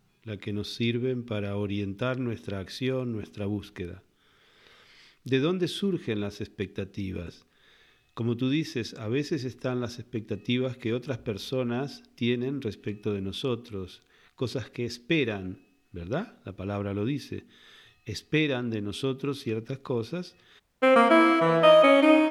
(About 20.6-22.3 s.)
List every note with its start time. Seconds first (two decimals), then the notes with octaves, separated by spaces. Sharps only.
20.82 C4
20.96 A#3
21.10 E4
21.41 E3
21.63 D#5
21.84 C#4
22.02 D#4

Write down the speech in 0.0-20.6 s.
las que nos sirven para orientar nuestra acción, nuestra búsqueda. ¿De dónde surgen las expectativas? Como tú dices, a veces están las expectativas que otras personas tienen respecto de nosotros, cosas que esperan, ¿verdad? La palabra lo dice. Esperan de nosotros ciertas cosas.